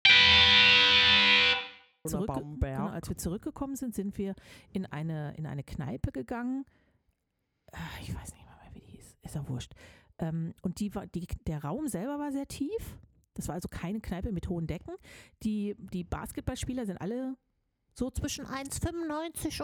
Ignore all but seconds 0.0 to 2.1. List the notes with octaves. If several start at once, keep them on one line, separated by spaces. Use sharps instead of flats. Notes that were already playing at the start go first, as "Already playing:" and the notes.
B4 G5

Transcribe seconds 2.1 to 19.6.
zurück, genau, als wir zurückgekommen sind, sind wir in eine, in eine Kneipe gegangen. Äh, Ich weiß nicht mehr, wie die hieß. Ist ja wurscht. Ähm, und die war, die, der Raum selber war sehr tief. Das war also keine Kneipe mit hohen Decken. Die, die Basketballspieler sind alle so zwischen 1,95